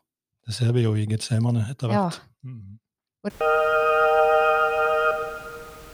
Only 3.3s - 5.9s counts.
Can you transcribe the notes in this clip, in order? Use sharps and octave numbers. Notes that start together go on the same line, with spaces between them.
A#4 D#5 G5 D#6 F6